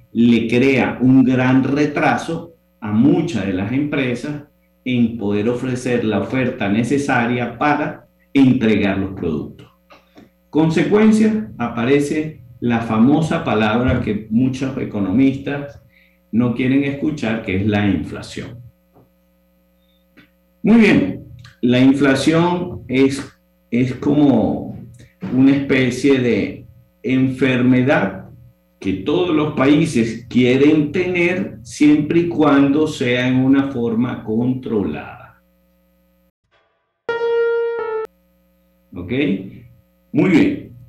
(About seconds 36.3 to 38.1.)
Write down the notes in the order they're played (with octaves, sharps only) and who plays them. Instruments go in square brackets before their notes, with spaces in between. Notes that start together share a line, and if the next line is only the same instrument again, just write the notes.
[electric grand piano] A#4
A4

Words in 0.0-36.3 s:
le crea un gran retraso a muchas de las empresas en poder ofrecer la oferta necesaria para entregar los productos. Consecuencia, aparece la famosa palabra que muchos economistas no quieren escuchar, que es la inflación. Muy bien, la inflación es, es como una especie de enfermedad que todos los países quieren tener siempre y cuando sea en una forma controlada.